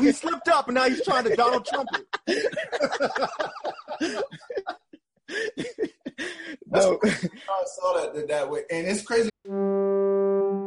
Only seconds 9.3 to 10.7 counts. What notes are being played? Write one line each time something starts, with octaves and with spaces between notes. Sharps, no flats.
G3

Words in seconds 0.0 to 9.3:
He slipped up, and now he's trying to Donald Trump it. No. I saw that that, that way, and it's crazy.